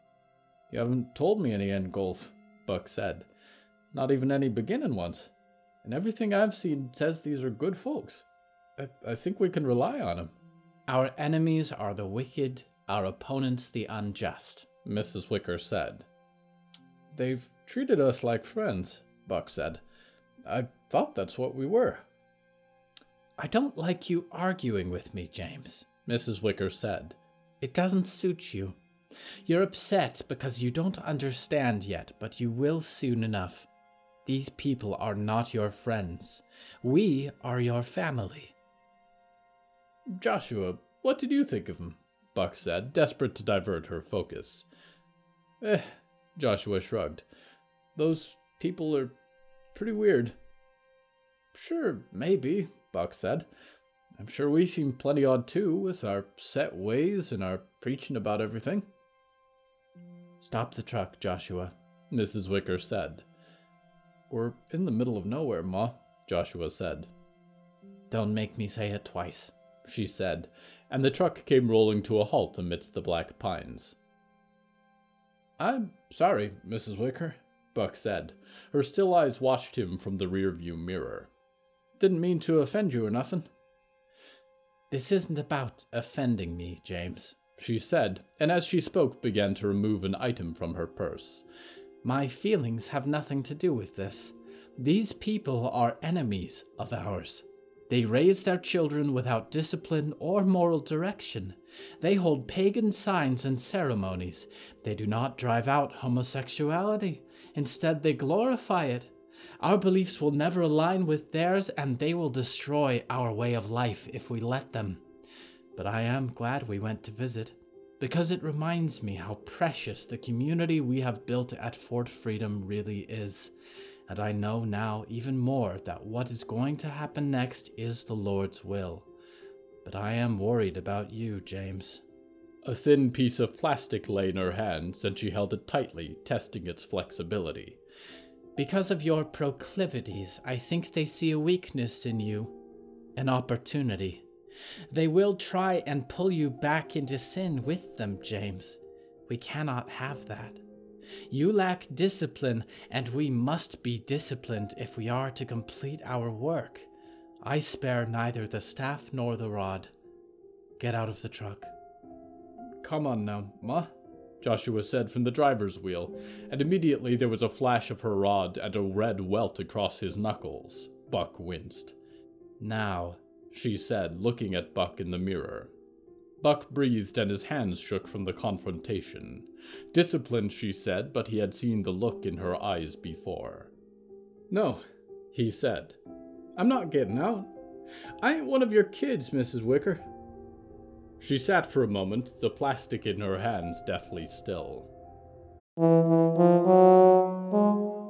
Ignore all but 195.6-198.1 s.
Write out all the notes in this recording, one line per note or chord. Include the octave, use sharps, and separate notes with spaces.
E3
E3
F3
F#3
G#3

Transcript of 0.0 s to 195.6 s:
You haven't told me any end goals, Buck said. Not even any beginning ones. And everything I've seen says these are good folks. I, I think we can rely on them. Our enemies are the wicked our opponents the unjust, Mrs. Wicker said. They've treated us like friends, Buck said. I thought that's what we were. I don't like you arguing with me, James, Mrs. Wicker said. It doesn't suit you. You're upset because you don't understand yet, but you will soon enough. These people are not your friends. We are your family. Joshua, what did you think of them? Buck said, desperate to divert her focus. Eh, Joshua shrugged. Those people are pretty weird. Sure, maybe, Buck said. I'm sure we seem plenty odd too, with our set ways and our preaching about everything. Stop the truck, Joshua, Mrs. Wicker said. We're in the middle of nowhere, Ma, Joshua said. Don't make me say it twice, she said, and the truck came rolling to a halt amidst the black pines. I'm sorry, Mrs. Wicker, Buck said. Her still eyes watched him from the rearview mirror. Didn't mean to offend you or nothing. This isn't about offending me, James, she said, and as she spoke began to remove an item from her purse. My feelings have nothing to do with this. These people are enemies of ours. They raise their children without discipline or moral direction. They hold pagan signs and ceremonies. They do not drive out homosexuality. Instead, they glorify it. Our beliefs will never align with theirs, and they will destroy our way of life if we let them. But I am glad we went to visit, because it reminds me how precious the community we have built at Fort Freedom really is and I know now even more that what is going to happen next is the Lord's will. But I am worried about you, James. A thin piece of plastic lay in her hands, and she held it tightly, testing its flexibility. Because of your proclivities, I think they see a weakness in you, an opportunity. They will try and pull you back into sin with them, James. We cannot have that. You lack discipline, and we must be disciplined if we are to complete our work. I spare neither the staff nor the rod. Get out of the truck. Come on now, Ma, Joshua said from the driver's wheel, and immediately there was a flash of her rod and a red welt across his knuckles. Buck winced. Now, she said, looking at Buck in the mirror. Buck breathed and his hands shook from the confrontation. Disciplined, she said, but he had seen the look in her eyes before. No, he said. I'm not getting out. I ain't one of your kids, Mrs. Wicker. She sat for a moment, the plastic in her hands deathly still.